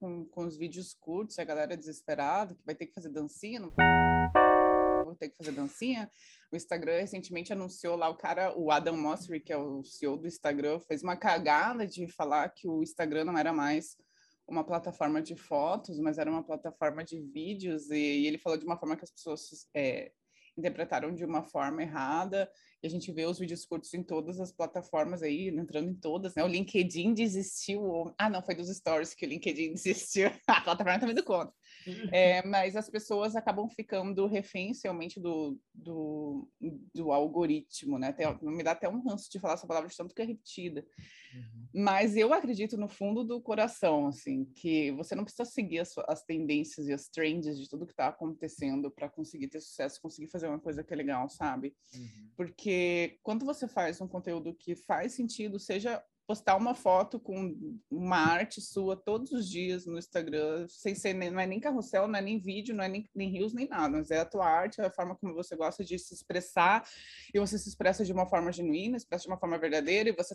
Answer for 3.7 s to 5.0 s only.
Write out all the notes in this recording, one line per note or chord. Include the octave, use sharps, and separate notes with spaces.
E2 F#5 A#5
D#4 F#4 C5 D5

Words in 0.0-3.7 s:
com, com os vídeos curtos, a galera desesperada que vai ter que fazer dancinha, não